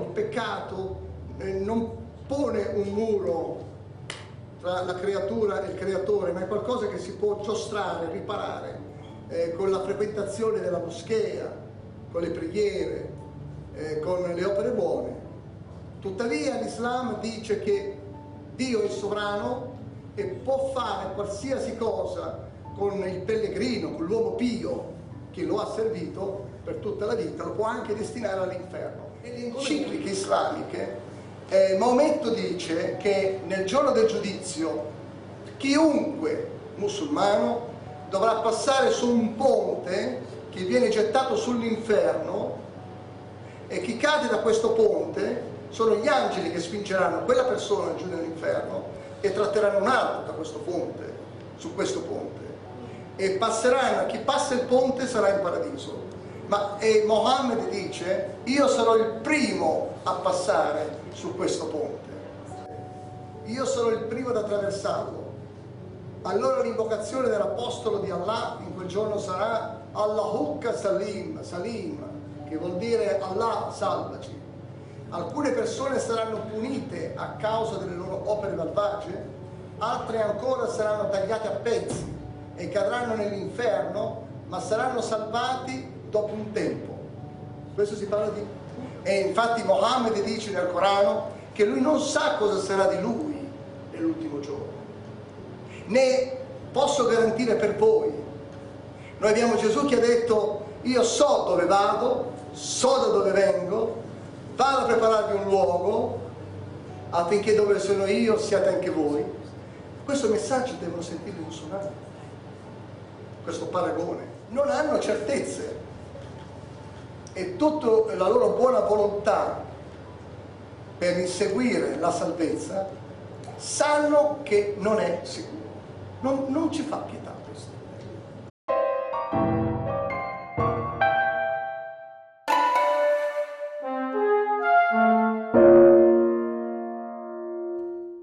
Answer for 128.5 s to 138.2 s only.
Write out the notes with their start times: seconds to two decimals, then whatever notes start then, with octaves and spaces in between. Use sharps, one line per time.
128.68 C5 C#5 D#5 E5 G5 C6
129.13 A#5 C#6 D6
129.32 F1 F#2 A2 E5 G5
129.86 C#5 D#5 G5 D6
130.10 F5 G5 C6 C7
130.58 D#2 A#2 E5 F5 C#6 D6
131.01 E5 G5
132.48 D4 A5 B5
132.75 D5 F#5
133.83 C4
134.14 G#4
134.61 F5
134.91 A3
135.54 A#3 F4 C#5 D#5